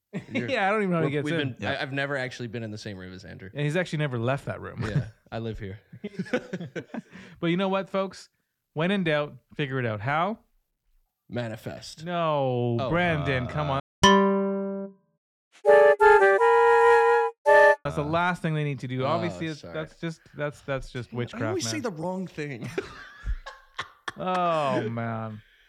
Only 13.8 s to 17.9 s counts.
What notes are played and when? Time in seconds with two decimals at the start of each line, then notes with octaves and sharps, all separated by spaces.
14.03 G3 B5 C6 A6
15.66 G#4 A4 D5 G#5
16.00 G#4 A4 A5 F6
16.20 G4 D5
16.39 A#4 G#5 B5
17.46 G#4 D5 D#5 A5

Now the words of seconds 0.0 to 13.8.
Yeah, I don't even know how he gets we've in. been, I, I've never actually been in the same room as Andrew. and he's actually never left that room. Yeah, I live here. But you know what, folks? When in doubt, figure it out. How? Manifest. No, Oh. Brandon, uh, come on.